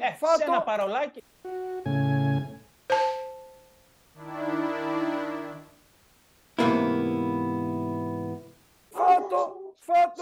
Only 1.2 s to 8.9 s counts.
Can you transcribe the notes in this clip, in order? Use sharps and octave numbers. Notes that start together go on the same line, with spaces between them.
F#4
A2 C#3 G#5
C5 A5
D#3 D4 E4
G#2 C3 E3 A#3 B3 E4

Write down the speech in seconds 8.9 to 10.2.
Φά' το, φά' το.